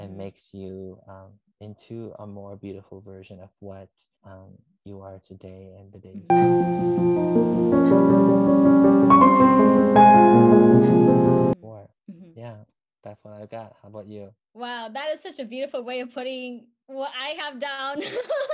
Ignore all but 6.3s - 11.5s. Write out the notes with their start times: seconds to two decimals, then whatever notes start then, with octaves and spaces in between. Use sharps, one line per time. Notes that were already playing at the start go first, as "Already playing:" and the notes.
Already playing: F3 G5
6.42 F3
6.60 F3
6.79 F3
6.98 F3
7.16 D#4
7.35 A#3
7.54 F3
7.72 C#4
7.91 G3
8.10 G3
8.29 G3
8.47 C#4
8.65 C#4
8.84 G3
9.03 G3
9.10 C#6
9.21 C4 C6
9.40 C4
9.59 G#3
9.77 C4
9.96 G#3 G#5
10.14 F4
10.33 A#2
10.52 G#3
10.70 C3
10.89 F3
11.07 C4
11.26 C3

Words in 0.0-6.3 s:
and makes you um, into a more beautiful version of what um, you are today and the day mm-hmm.